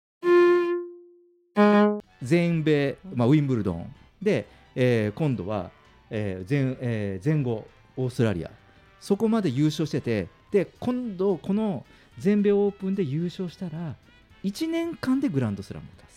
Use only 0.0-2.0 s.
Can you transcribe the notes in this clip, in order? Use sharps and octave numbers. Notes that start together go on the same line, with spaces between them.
F4
G#3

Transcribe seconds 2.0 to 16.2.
全米、まあ、ウィンブルドン。で、えー今度は、えー全えー全豪オーストラリアそこまで優勝しててで今度この全米オープンで優勝したら 1年間でグランドスラムを達成。